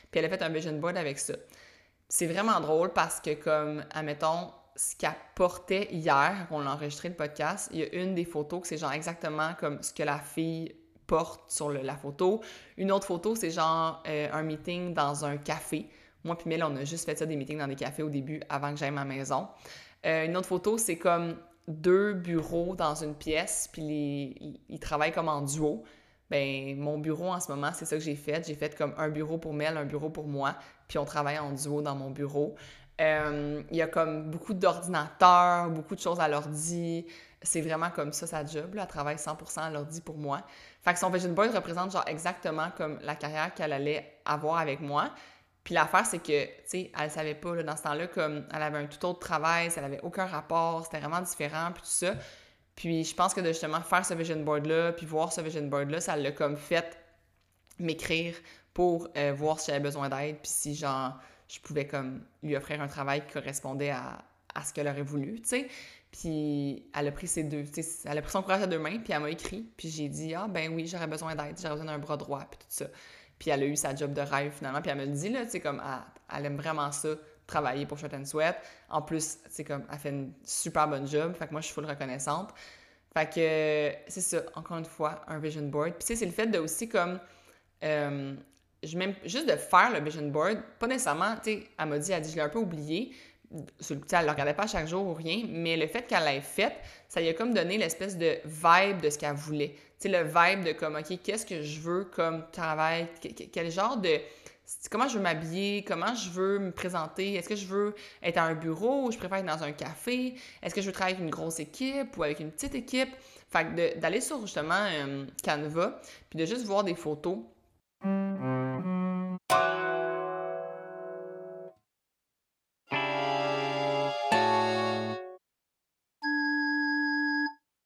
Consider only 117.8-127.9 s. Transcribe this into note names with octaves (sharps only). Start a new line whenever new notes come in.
G3
C3
F#3
E3 F#3 F#5 C6 D6
C#3 D4 E4 G4 G#4 D5 F5
A2 F#4 C#5 A5
D4 G#6